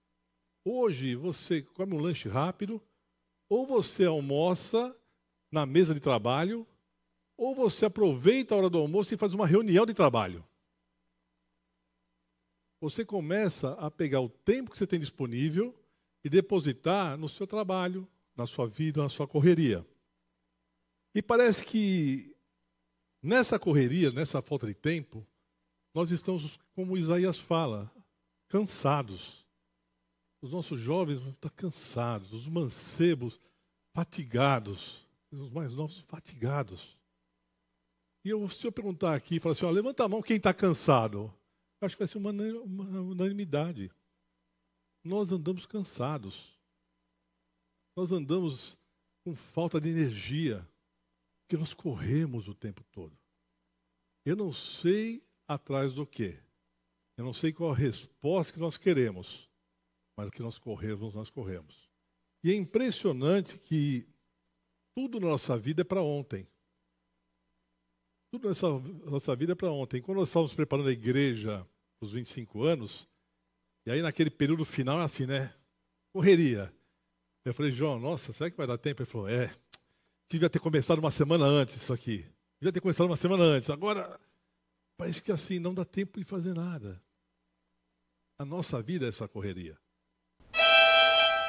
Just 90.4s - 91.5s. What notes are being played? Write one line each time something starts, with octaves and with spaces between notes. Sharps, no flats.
E5 G5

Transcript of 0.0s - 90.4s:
Hoje você come um lanche rápido, ou você almoça na mesa de trabalho, ou você aproveita a hora do almoço e faz uma reunião de trabalho. Você começa a pegar o tempo que você tem disponível e depositar no seu trabalho, na sua vida, na sua correria. E parece que nessa correria, nessa falta de tempo, nós estamos, como Isaías fala, cansados. Os nossos jovens estão cansados, os mancebos fatigados, os mais novos fatigados. E eu, se eu perguntar aqui, falar assim, ó, levanta a mão quem está cansado. Acho que vai ser uma, uma unanimidade. Nós andamos cansados. Nós andamos com falta de energia, porque nós corremos o tempo todo. Eu não sei atrás do quê. Eu não sei qual a resposta que nós queremos, mas o que nós corremos, nós corremos. E é impressionante que tudo na nossa vida é para ontem. Tudo nessa nossa vida é para ontem. Quando nós estávamos preparando a igreja para os 25 anos, e aí naquele período final é assim, né? Correria. Eu falei, João, nossa, será que vai dar tempo? Ele falou, é. Devia ter começado uma semana antes isso aqui. Devia ter começado uma semana antes. Agora, parece que assim, não dá tempo de fazer nada. A nossa vida é essa correria.